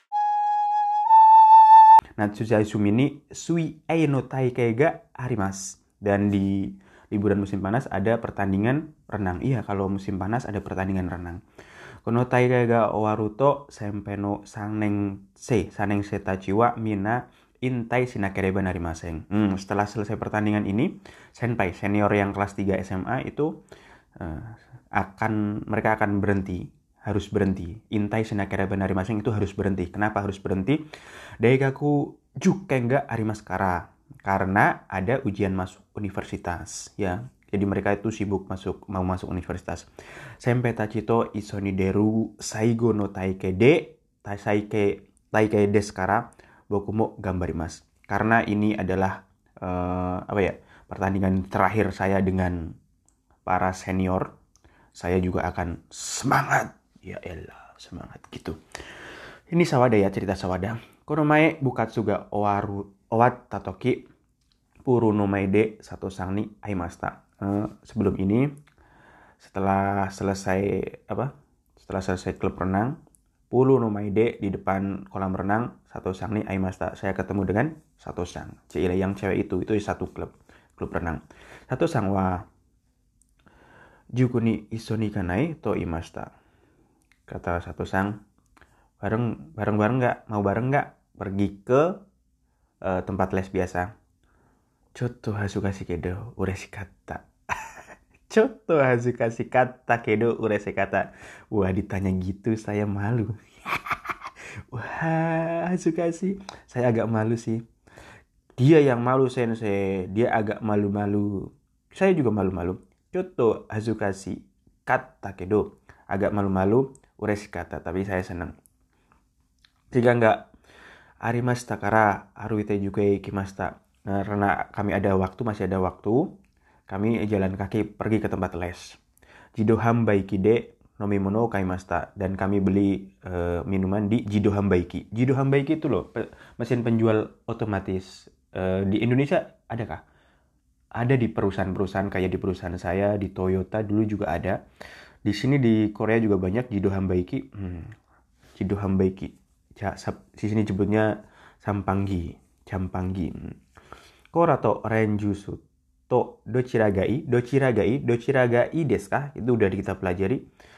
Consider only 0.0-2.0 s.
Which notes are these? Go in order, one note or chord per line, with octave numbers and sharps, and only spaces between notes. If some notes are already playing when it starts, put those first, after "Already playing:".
G#5
A#5
A5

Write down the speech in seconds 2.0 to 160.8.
Natsuyasumi ini sui aino tai keiga harimas dan di liburan musim panas ada pertandingan renang. Iya, kalau musim panas ada pertandingan renang. Kono taikei ga owaruto sempeno saneng se, saneng se tachiwa mina Intai Sinakereba Narimaseng. Hmm, setelah selesai pertandingan ini, senpai senior yang kelas 3 SMA itu uh, akan mereka akan berhenti, harus berhenti. Intai Sinakereba Narimaseng itu harus berhenti. Kenapa harus berhenti? Daigaku Jukenga Arimaskara. Karena ada ujian masuk universitas, ya. Jadi mereka itu sibuk masuk mau masuk universitas. Senpai Tachito Isonideru Saigo no Taike de Taike Taike Deskara Bokumo Gambarimas. Karena ini adalah uh, apa ya pertandingan terakhir saya dengan para senior, saya juga akan semangat. Ya elah, semangat gitu. Ini Sawada ya cerita Sawada. Konomae Bukatsuga Owaru Owat Tatoki Puru no Maede Satu Sangni Aimasta. Uh, sebelum ini setelah selesai apa? Setelah selesai klub renang, Pulu no Maide di depan kolam renang satu sang nih Aimasta. Saya ketemu dengan satu sang. Cile yang cewek itu itu satu klub klub renang. Satu sang wa Jukuni isoni kanai to imasta. Kata satu sang bareng bareng bareng nggak mau bareng nggak pergi ke uh, tempat les biasa. Choto hasukasi kedo uresi kata Coto Hazukasi kata kedo urese kata. Wah ditanya gitu saya malu. Wah Hazukasi saya agak malu sih. Dia yang malu sensei. Dia agak malu-malu. Saya juga malu-malu. Coto Hazukasi kata kedo. Agak malu-malu urese kata. Tapi saya senang. Jika enggak Arimasta kara Haruite juga ikimasta. Nah, karena kami ada waktu, masih ada waktu, kami jalan kaki pergi ke tempat les. Jidoham Baikide Nomimono Kaimasta dan kami beli uh, minuman di Jidoham Baiki. Jidoham Baiki itu loh mesin penjual otomatis uh, di Indonesia adakah? Ada di perusahaan-perusahaan kayak di perusahaan saya di Toyota dulu juga ada. Di sini di Korea juga banyak Jidoham Baiki. Hmm. Jidoham Baiki. Di sini sebutnya Sampanggi, Campanggi. Hmm. Korato Renjusut to dochiragai, dochiragai, dochiragai deskah itu udah kita pelajari.